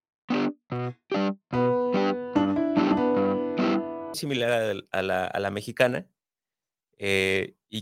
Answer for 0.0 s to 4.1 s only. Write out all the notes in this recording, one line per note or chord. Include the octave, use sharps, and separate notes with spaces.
B3 D4 G4
B2
G3 D4 G4
B2 B3
G3 D4 G4
G2 D4
E4
G3 B3 D4 E4 G4
D4
B3
G2
G3 B3 E4 G4